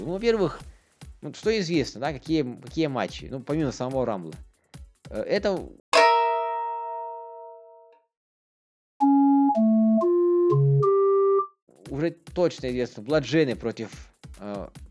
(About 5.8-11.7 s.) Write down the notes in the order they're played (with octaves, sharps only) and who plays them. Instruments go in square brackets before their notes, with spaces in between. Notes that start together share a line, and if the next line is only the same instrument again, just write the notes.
[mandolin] A#4 E5 D#6
[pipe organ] C#4
A3
F4
C#3
G4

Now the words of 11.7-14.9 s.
уже точно известно. Бладжены против э,